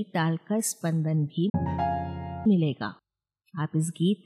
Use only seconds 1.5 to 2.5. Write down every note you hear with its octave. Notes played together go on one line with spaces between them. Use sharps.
F2 C#3 G#5
A#5
F5 G#5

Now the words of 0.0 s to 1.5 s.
ताल का स्पंदन भी